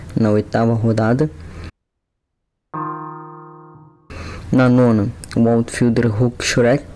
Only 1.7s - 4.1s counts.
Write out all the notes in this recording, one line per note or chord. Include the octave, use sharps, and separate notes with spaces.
D#3 F3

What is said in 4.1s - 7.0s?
na nona, o outfielder Hulk